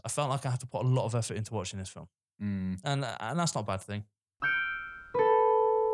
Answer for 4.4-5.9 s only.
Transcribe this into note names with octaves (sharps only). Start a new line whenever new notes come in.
E6 F6 G6 C#7 D7
A4 B4